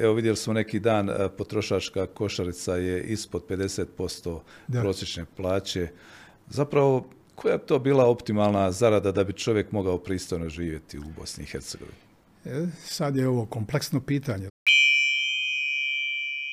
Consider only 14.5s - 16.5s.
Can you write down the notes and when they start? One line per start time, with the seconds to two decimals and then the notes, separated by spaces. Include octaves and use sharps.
14.67 D7 D#7 F#7 G7